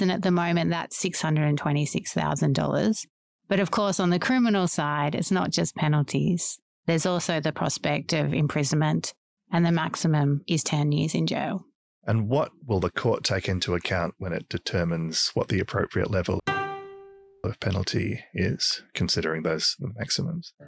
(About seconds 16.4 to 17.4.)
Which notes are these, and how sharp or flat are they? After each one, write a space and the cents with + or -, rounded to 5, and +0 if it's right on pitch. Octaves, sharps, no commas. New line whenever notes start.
G4 +5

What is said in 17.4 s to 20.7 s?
of penalty is, considering those maximums?